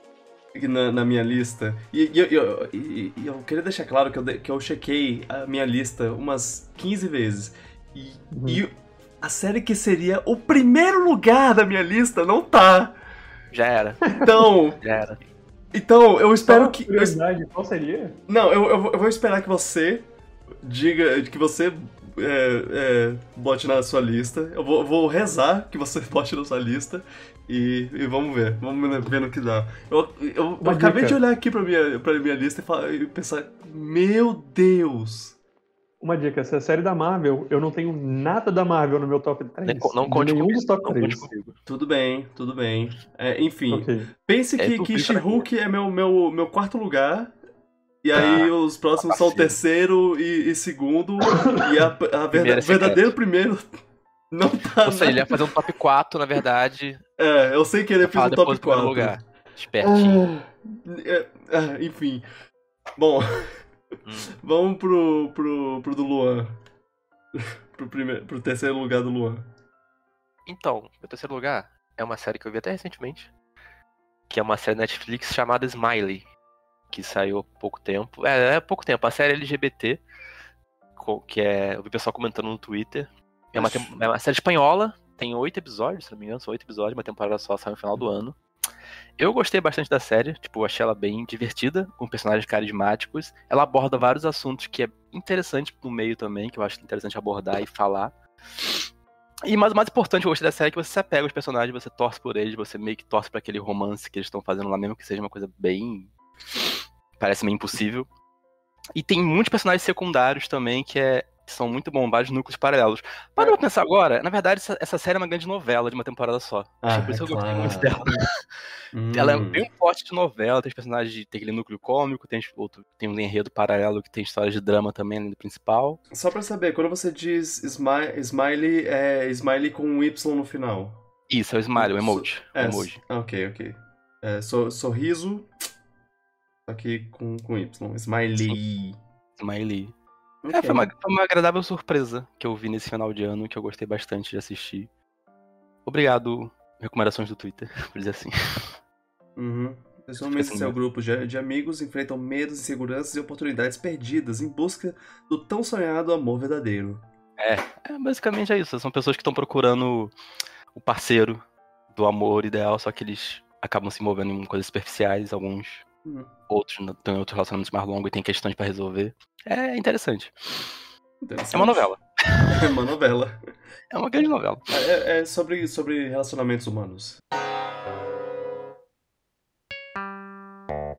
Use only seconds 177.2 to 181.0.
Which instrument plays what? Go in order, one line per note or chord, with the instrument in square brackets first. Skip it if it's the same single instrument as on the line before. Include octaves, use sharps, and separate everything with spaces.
[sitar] G#2 C#3 B3 [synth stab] G5 A#5 F#6
[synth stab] G2 [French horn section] B4
[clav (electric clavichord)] C#5
G3
D2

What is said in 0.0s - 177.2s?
na, na minha lista. E, e eu- e- e eu queria deixar claro que eu, de- que eu chequei a minha lista umas 15 vezes. E, Uhum. e a série que seria o primeiro lugar da minha lista não tá. Já era, Então, já era. então eu espero que. eu- qual seria? não, eu, eu, eu vou esperar que você diga, que você é, é, bote na sua lista. Eu vou, vou rezar que você bote na sua lista e, e vamos ver, vamos ver no que dá. Eu, eu, eu acabei dica. de olhar aqui pra minha, pra minha lista e, falar- e pensar, meu Deus! Uma dica, essa série da Marvel, eu não tenho nada da Marvel no meu top 3. Nem co- não De conte nenhum comigo. dos top Não 3. conte comigo. Tudo bem, tudo bem. É, enfim, Ok. pense É, que, que She-Hulk é meu, meu, meu quarto lugar. E aí os próximos são o terceiro e, e segundo. E a, a verda- Primeiro é verdadeiro primeiro não tá. Ou seja, ele ia fazer um top 4, na verdade, É, eu sei que ele fez um top do primeiro 4. lugar. Espertinho. É, ah, enfim. Bom, Hum. vamos pro, pro, pro do Luan. Pro, primeiro, pro terceiro lugar do Luan. Então, meu terceiro lugar é uma série que eu vi até recentemente. Que é uma série Netflix chamada Smiley. Que saiu há pouco tempo. É, é pouco tempo. A série LGBT. Que é. Eu vi o pessoal comentando no Twitter. É uma, é uma série espanhola. Tem oito episódios, se não me engano. São oito episódios, uma temporada só, sai no final do ano. Eu gostei bastante da série, tipo, achei ela bem divertida, com personagens carismáticos. Ela aborda vários assuntos que é interessante no meio também, que eu acho interessante abordar e falar. E mais, o mais importante que eu gostei da série é que você se apega aos personagens, você torce por eles, você meio que torce pra aquele romance que eles estão fazendo lá, mesmo que seja uma coisa bem. Parece meio impossível. E tem muitos personagens secundários também que, é, são muito bons, vários núcleos paralelos. Para pra pensar agora, na verdade, essa, essa série é uma grande novela de uma temporada só. Ah, por isso é que eu gostei muito dela. Hum. Ela é bem um forte de novela, tem os personagens de. tem aquele núcleo cômico, tem, outro, tem um enredo paralelo que tem histórias de drama também, além do principal. Só pra saber, quando você diz smi smiley, é smiley com um Y no final. Isso, é o smile, o emoji. o É, emoji. ok, ok. É, so- sorriso, só que com, com Y. Smiley. Smiley. É, Ok. foi uma, foi uma agradável surpresa que eu vi nesse final de ano, que eu gostei bastante de assistir. Obrigado, recomendações do Twitter, por dizer assim. Uhum. Pessoalmente, seu assim, grupo de, de amigos enfrentam medos, inseguranças e oportunidades perdidas em busca do tão sonhado amor verdadeiro. É, basicamente é isso. São pessoas que estão procurando o parceiro do amor ideal, só que eles acabam se envolvendo em coisas superficiais, alguns Hum. outros têm outros relacionamentos mais longos e tem questões pra resolver. É interessante. Interessante. É uma novela. É uma novela. É uma grande novela. É, é sobre, sobre relacionamentos humanos.